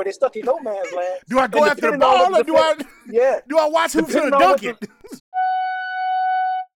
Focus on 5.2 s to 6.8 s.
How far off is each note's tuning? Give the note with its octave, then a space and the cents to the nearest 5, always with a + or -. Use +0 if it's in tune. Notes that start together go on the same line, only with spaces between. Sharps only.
F#5 +15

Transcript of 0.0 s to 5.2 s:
They stuck in no man's land. Do I go after the ball or do I Yeah, do I watch who's gonna dunk it?